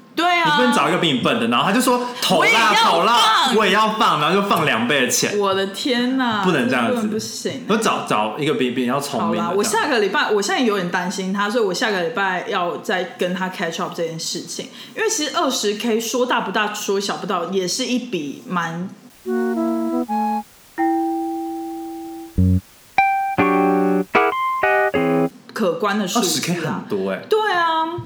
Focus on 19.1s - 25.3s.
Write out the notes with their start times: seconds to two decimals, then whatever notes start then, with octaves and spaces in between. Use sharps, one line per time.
19.26 A#3 F#4
19.56 E4
19.91 B3
20.08 A3 G#5
20.78 E4 G5
22.38 F#2
22.98 G5
23.38 F#3 D4 G4 G5 C#6
24.15 E4 G#4 A#4 F#5 D6
24.32 C6
24.63 G4 D#5 F#5 G#5
24.94 E3 C4 G#4 C#5